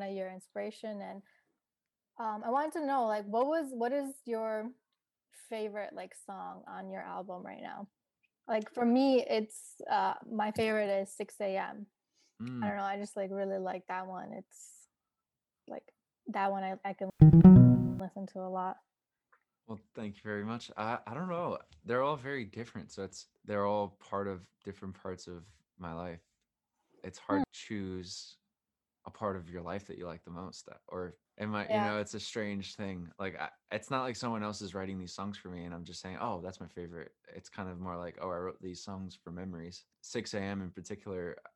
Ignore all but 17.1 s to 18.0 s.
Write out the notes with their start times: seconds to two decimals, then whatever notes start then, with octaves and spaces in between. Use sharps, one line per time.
17.21 D#3
17.33 E3
17.44 F#3
17.56 B2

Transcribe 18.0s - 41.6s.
listen to a lot. Well, thank you very much. I, I don't know. They're all very different. So it's they're all part of different parts of my life, it's hard to choose a part of your life that you like the most or am i yeah. you know it's a strange thing like I, it's not like someone else is writing these songs for me and i'm just saying oh that's my favorite. It's kind of more like oh i wrote these songs for memories. 6 a.m in particular